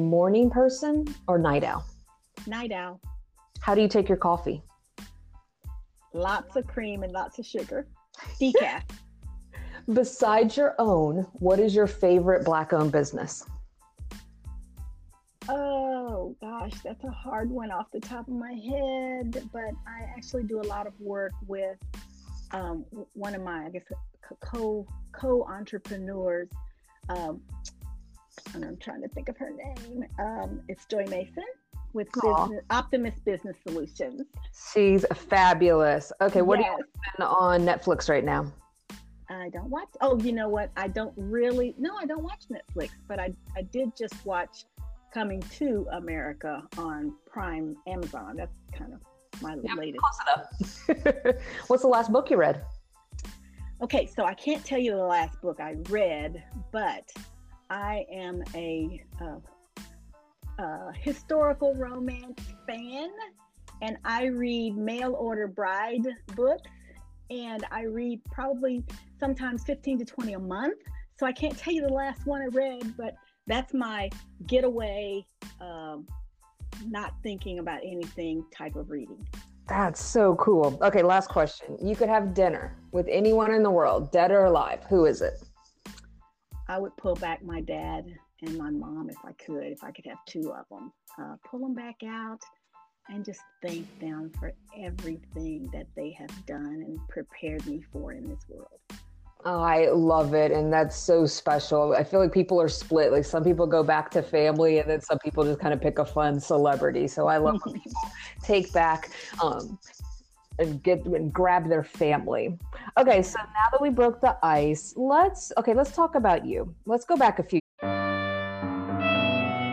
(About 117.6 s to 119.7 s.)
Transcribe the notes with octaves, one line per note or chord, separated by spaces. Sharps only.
G2 D5
F#2
G2
E5
B2
B2 F#5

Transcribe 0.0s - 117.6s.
morning person or night owl? Night owl. How do you take your coffee? Lots of cream and lots of sugar. Decaf. Besides your own, what is your favorite black owned business? Oh gosh, that's a hard one off the top of my head. But I actually do a lot of work with um, one of my, I guess, co co entrepreneurs. Um, and I'm trying to think of her name. Um, it's Joy Mason with business, Optimist Business Solutions. She's fabulous. Okay, what yes. are you on Netflix right now? I don't watch. Oh, you know what? I don't really. No, I don't watch Netflix, but I I did just watch Coming to America on Prime Amazon. That's kind of my yep, latest. Close enough. What's the last book you read? Okay, so I can't tell you the last book I read, but I am a uh, historical romance fan, and I read mail order bride books, and I read probably sometimes 15 to 20 a month. So I can't tell you the last one I read, but that's my getaway, um, not thinking about anything type of reading. That's so cool. Okay, last question. You could have dinner with anyone in the world, dead or alive. Who is it? I would pull back my dad and my mom if I could, if I could have two of them, uh, pull them back out and just thank them for everything that they have done and prepared me for in this world. Oh, I love it. And that's so special. I feel like people are split. Like some people go back to family and then some people just kind of pick a fun celebrity. So I love when people take back um, and get and grab their family. Okay, so now that we broke the ice, let's okay, let's talk about you. Let's go back a few